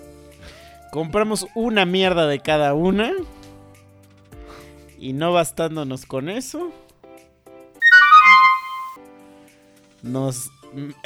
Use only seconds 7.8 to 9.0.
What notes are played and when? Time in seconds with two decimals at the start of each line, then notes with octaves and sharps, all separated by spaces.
7.82 A#6
7.91 F#6
8.01 D6
8.11 D#6
8.21 C6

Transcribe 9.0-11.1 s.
Nos